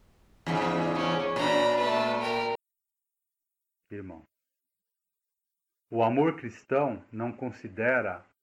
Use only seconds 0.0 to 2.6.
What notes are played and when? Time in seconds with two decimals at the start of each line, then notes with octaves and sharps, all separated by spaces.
0.46 E2 G#2 C#3
0.95 C#4 D4
1.36 A#2 D4 A#5 B5
1.77 A3 B4
2.20 A#4 G5